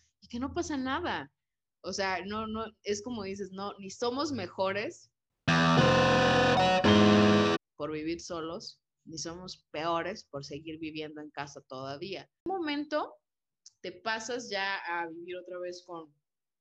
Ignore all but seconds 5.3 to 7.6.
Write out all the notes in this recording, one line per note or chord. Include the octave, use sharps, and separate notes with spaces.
E2
F1 B3 C5
C#5 F#5
G#2 E4 G#4 G7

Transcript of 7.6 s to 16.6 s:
por vivir solos, ni somos peores por seguir viviendo en casa todavía. En un momento te pasas ya a vivir otra vez con,